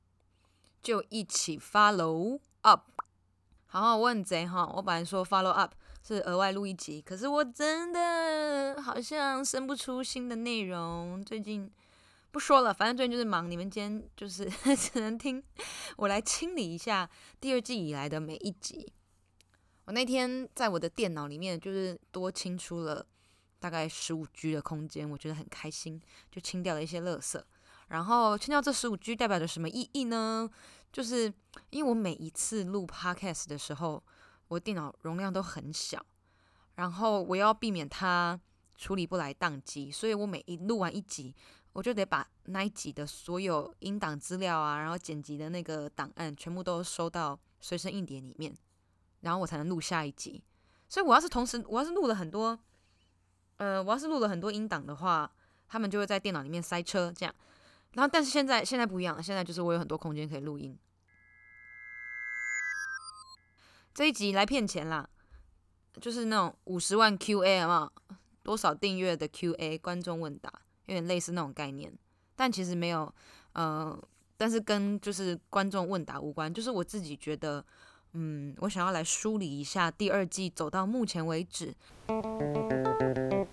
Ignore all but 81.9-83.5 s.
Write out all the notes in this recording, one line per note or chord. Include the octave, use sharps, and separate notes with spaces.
A3
A3
D3
A3
C3
A4
C3
C3
G3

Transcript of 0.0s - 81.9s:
就一起 follow up。好好问贼哈，我本来说 follow up 是额外录一集，可是我真的好像生不出新的内容。最近不说了，反正最近就是忙。你们今天就是 只能听我来清理一下第二季以来的每一集。我那天在我的电脑里面就是多清出了 大概十五 G 的空间，我觉得很开心，就清掉了一些垃圾。然后清掉这十五 G 代表着什么意义呢？就是 因为我每一次录 Podcast 的时候，我电脑容量都很小，然后我要避免它处理不来宕机，所以我每一录完一集，我就得把那一集的所有音档资料啊，然后剪辑的那个档案全部都收到随身硬碟里面，然后我才能录下一集。所以我要是同时，我要是录了很多，呃，我要是录了很多音档的话，他们就会在电脑里面塞车，这样。然后，但是现在现在不一样了，现在就是我有很多空间可以录音。这一集来骗钱啦，就是那种五十万 QA 嘛，多少订阅的 QA 观众问答，有点类似那种概念，但其实没有，呃，但是跟就是观众问答无关，就是我自己觉得，嗯，我想要来梳理一下第二季走到目前为止，